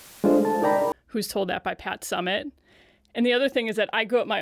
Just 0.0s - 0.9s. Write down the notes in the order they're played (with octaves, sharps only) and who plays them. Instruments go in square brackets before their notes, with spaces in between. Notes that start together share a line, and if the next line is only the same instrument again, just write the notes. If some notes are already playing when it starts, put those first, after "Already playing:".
[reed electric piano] G#3 D4 F4 A4 C5
A5
D#4 A#4 D5 G5 A#5 B5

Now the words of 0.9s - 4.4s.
who's told that by Pat Summitt. And the other thing is that I go at my